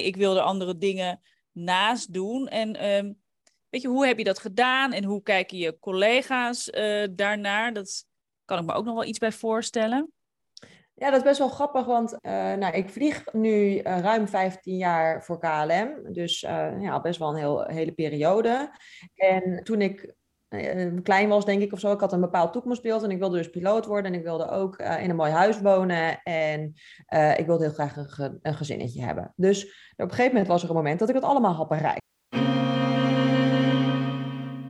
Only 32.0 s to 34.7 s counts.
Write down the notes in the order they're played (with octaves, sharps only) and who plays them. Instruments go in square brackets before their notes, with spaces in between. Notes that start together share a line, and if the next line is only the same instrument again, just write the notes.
[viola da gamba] C#3 A#3 C4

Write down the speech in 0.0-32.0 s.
Ik wil er andere dingen naast doen. En ehm, weet je, hoe heb je dat gedaan? En hoe kijken je collega's daarnaar? Dat kan ik me ook nog wel iets bij voorstellen. Ja, dat is best wel grappig, want uh, nou, ik vlieg nu uh, ruim 15 jaar voor KLM. Dus uh, ja, best wel een heel, hele periode. En toen ik klein was, denk ik of zo, ik had een bepaald toekomstbeeld en ik wilde dus piloot worden. En ik wilde ook in een mooi huis wonen en ik wilde heel graag een, een, gezinnetje hebben. Dus op een gegeven moment was er een moment dat ik het allemaal had bereikt.